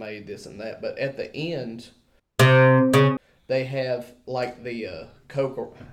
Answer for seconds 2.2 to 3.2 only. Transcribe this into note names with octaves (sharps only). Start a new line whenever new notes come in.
C3
C#3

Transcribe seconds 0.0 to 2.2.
made, this and that. But at the end,